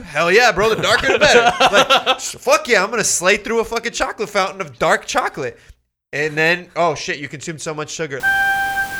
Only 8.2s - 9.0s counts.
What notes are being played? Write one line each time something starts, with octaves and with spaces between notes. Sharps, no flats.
G5